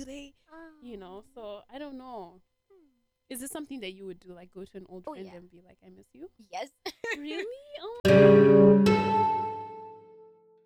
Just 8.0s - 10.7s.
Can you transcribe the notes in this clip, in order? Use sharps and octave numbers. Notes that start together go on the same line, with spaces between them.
C#3 G3
A4